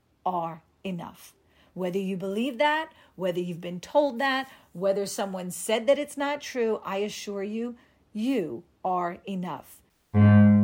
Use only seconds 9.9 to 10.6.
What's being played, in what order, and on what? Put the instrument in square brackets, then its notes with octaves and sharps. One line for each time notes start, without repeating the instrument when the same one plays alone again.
[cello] G#2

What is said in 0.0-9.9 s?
are enough. Whether you believe that, whether you've been told that, whether someone said that it's not true, I assure you, you are enough.